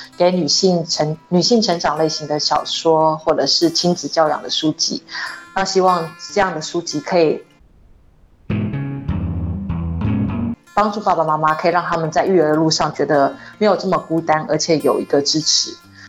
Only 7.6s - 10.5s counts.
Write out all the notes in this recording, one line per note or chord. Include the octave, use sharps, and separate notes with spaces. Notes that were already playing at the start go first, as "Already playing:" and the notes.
G#2 B2 E3
C#3
E2 G2
E2
G#2 B2 G#3 C#4
F#2 A#2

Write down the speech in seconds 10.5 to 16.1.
帮助爸爸妈妈，可以让他们在育儿的路上觉得没有这么孤单，而且有一个支持。